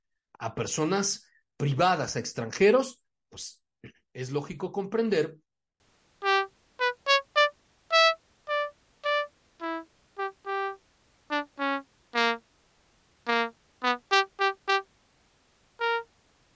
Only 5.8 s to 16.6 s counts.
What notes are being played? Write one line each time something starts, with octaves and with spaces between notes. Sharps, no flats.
G4
B4
C#5
D5
E5
D5
D5
E4
G4
G4
D4
C#4
A#3
A#3
B3
G4
G4
G4
A#4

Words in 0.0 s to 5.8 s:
a personas privadas, a extranjeros, pues es lógico comprender